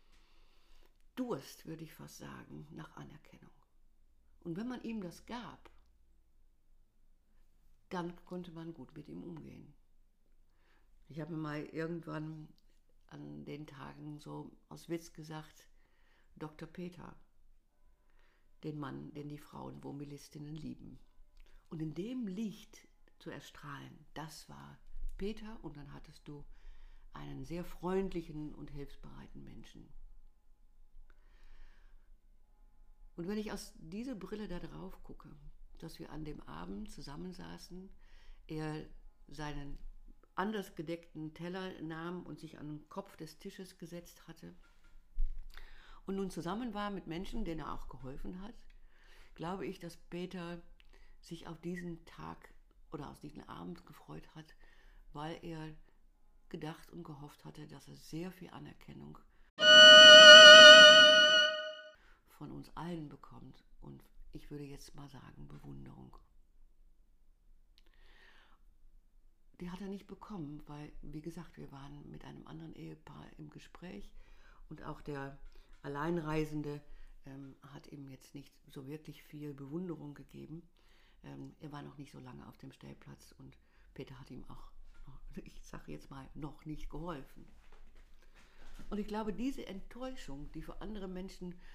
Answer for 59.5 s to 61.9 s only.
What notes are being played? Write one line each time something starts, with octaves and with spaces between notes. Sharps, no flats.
D#5 F#6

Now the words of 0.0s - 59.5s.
Durst, würde ich fast sagen, nach Anerkennung. Und wenn man ihm das gab, dann konnte man gut mit ihm umgehen. Ich habe mir mal irgendwann an den Tagen so aus Witz gesagt, Dr. Peter, den Mann, den die Frauen Womilistinnen lieben. Und in dem Licht zu erstrahlen, das war Peter und dann hattest du einen sehr freundlichen und hilfsbereiten Menschen. Und wenn ich aus dieser Brille da drauf gucke, dass wir an dem Abend zusammensaßen, er seinen anders gedeckten Teller nahm und sich an den Kopf des Tisches gesetzt hatte und nun zusammen war mit Menschen, denen er auch geholfen hat, glaube ich, dass Peter sich auf diesen Tag oder auf diesen Abend gefreut hat, weil er gedacht und gehofft hatte, dass er sehr viel Anerkennung